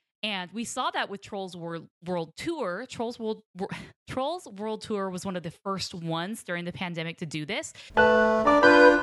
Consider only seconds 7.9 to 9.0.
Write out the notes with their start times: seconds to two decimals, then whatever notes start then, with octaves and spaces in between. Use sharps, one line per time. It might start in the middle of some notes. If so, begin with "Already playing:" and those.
7.97 A3 B4 A5 F#6
8.45 D4 D5 A#5 D6
8.63 D4 F4 B4 B5 G6